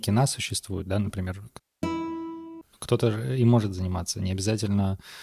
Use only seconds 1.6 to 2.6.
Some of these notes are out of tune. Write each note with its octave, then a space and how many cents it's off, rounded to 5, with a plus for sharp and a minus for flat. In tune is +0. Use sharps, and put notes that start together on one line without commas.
E4 -5